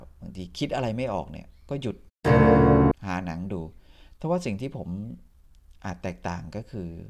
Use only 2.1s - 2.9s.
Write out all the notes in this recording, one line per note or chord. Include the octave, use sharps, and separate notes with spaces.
F#1 D2 A#2 F#4